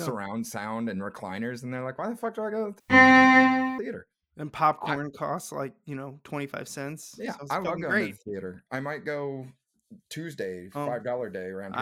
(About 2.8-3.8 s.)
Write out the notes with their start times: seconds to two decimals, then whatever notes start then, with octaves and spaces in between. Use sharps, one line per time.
2.90 C4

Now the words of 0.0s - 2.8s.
surround sound and recliners, and they're like, why the fuck do I go to the